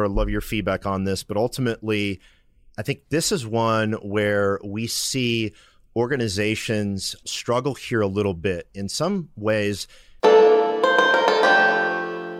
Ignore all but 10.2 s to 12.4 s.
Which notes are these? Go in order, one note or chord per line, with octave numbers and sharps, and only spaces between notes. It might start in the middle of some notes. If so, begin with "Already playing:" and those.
E3 A#3 D4 A4
C5
C5
A#4
A4
F3 A3 D4 G4